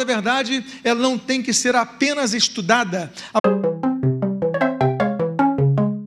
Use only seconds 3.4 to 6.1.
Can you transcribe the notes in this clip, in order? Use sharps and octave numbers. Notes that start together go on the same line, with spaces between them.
G3 G#4 C5
E3
C4
C3
G3
E3
C#5
C4 C5 E5
C3 E5 G5
G#3 C#5 F5
E3
C#4
C#3
G#3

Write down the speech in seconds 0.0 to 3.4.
da verdade, ela não tem que ser apenas estudada. A